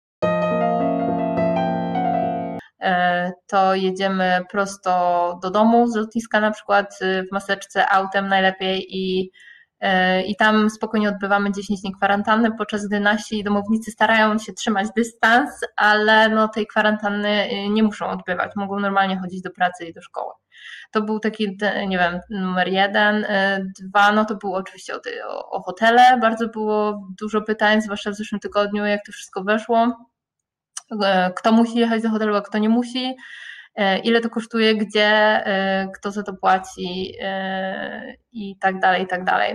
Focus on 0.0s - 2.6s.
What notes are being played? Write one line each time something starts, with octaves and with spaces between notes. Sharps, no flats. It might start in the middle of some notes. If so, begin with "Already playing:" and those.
F3 D#5
D#5
A#3
F5
C#4 E5
F5
F3
E5
F3 E5
G5
A#3
C#4 F#5
F5
E5
F3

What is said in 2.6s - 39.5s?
e, to jedziemy prosto do domu z lotniska na przykład w maseczce autem najlepiej i i tam spokojnie odbywamy 10 dni kwarantanny, podczas gdy nasi domownicy starają się trzymać dystans, ale no tej kwarantanny y, nie muszą odbywać, mogą normalnie chodzić do pracy i do szkoły. To był taki, nie wiem, numer jeden. E, dwa, no to było oczywiście o, o, o hotele, bardzo było dużo pytań, zwłaszcza w zeszłym tygodniu, jak to wszystko weszło. E, kto musi jechać do hotelu, a kto nie musi. E, ile to kosztuje, gdzie, e, kto za to płaci e, i tak dalej, i tak dalej.